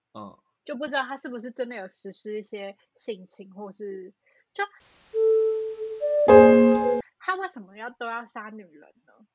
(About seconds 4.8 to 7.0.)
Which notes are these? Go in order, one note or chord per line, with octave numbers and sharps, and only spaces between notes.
A4
D5
A#3 G#4 C5
B4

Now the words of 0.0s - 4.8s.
嗯，就不知道他是不是真的有实施一些性侵，或是就